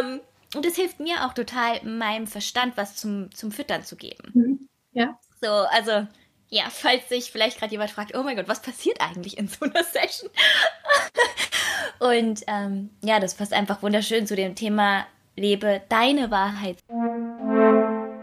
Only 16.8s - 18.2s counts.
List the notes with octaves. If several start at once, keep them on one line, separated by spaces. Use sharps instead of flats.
A#3
A3 C4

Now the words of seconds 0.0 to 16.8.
ähm, und es hilft mir auch total, meinem Verstand was zum, zum Füttern zu geben. Mhm. Ja. So, also, ja, falls sich vielleicht gerade jemand fragt, oh mein Gott, was passiert eigentlich in so einer Session? und ähm, ja, das passt einfach wunderschön zu dem Thema, lebe deine Wahrheit.